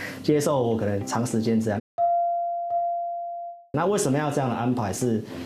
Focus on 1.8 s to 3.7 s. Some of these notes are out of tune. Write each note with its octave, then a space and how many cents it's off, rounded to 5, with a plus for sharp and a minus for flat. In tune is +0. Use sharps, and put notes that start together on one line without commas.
F5 -20
F5 -20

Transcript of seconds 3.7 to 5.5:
那为什么要这样的安排是？